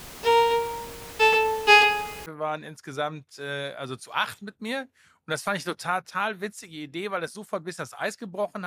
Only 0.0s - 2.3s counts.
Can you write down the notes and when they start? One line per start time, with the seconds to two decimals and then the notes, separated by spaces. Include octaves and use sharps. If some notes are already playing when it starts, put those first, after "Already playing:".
0.23 A#4
1.19 A4
1.67 G#4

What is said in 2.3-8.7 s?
Wir waren insgesamt äh, also zu acht mit mir. Und das fand ich total, total witzige Idee, weil das sofort bis das Eis gebrochen